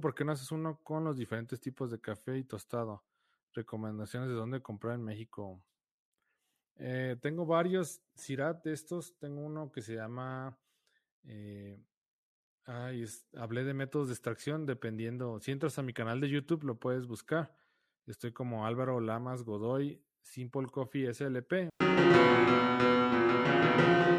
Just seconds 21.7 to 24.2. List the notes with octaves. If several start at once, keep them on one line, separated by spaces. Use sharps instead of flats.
D#3 F#3
C#3 F3
C#3
B2
A#2
B2
B2
A#2
B2
A#2 C#3
B2 D#3
C#3 F3
F3